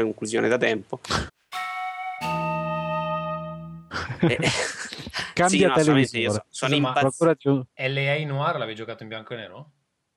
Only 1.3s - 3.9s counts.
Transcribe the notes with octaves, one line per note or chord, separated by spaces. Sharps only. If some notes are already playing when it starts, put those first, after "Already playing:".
F#5 C#6 E6 A#6
D#2 E3 D#5 A5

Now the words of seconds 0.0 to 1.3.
conclusione da tempo